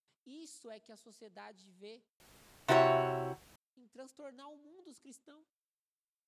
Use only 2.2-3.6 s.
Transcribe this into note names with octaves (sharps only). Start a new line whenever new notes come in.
C3 E4 F#4 G4 C#5